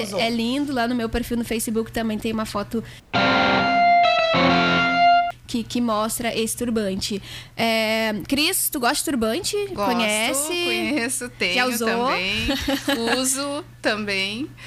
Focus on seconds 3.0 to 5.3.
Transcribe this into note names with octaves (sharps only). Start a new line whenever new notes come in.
C3 G3 C4 F5
E5
E5
C3 F3 C4 C#5
F5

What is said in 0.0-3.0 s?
usou. É lindo. Lá no meu perfil no Facebook também tem uma foto